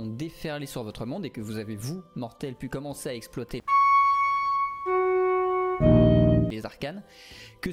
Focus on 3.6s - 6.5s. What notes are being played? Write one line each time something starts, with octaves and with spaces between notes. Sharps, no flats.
C#6
F#4
A#1 D#2 D#5